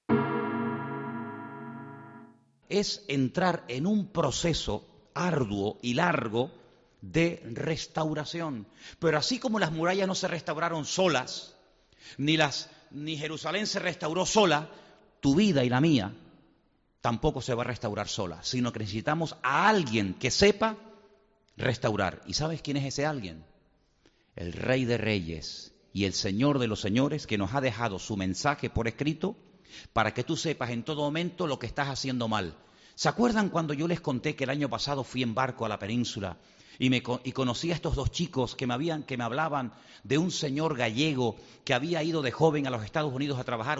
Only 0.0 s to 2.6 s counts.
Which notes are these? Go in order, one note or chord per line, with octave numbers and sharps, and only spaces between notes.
A2 C#3 A#3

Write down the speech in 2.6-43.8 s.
Es entrar en un proceso arduo y largo de restauración. Pero así como las murallas no se restauraron solas, ni, las, ni Jerusalén se restauró sola, tu vida y la mía tampoco se va a restaurar sola, sino que necesitamos a alguien que sepa restaurar. ¿Y sabes quién es ese alguien? El Rey de Reyes y el Señor de los Señores que nos ha dejado su mensaje por escrito para que tú sepas en todo momento lo que estás haciendo mal. ¿Se acuerdan cuando yo les conté que el año pasado fui en barco a la península y, me, y conocí a estos dos chicos que me, habían, que me hablaban de un señor gallego que había ido de joven a los Estados Unidos a trabajar.